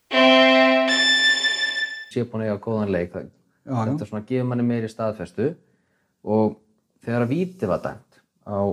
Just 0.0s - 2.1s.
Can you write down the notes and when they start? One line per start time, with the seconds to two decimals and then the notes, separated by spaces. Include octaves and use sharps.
0.11 C4 E5
0.88 A6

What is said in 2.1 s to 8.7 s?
sé búin að eiga góðan leik Já, þetta svona gefur manni meiri staðfestu. Og þegar að víti var dæmt á,